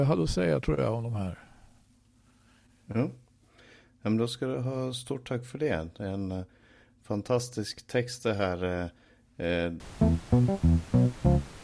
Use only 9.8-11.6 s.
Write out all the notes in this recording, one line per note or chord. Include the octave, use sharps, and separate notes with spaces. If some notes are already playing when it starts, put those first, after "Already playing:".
E2 A3
B2 B3
G3
E2
B2 F#3
C#2 F3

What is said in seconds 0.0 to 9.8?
jag hade att säga tror jag om de här. Ja, men då ska du ha stort tack för det. Det är en eh, fantastisk text det här. Eh, eh,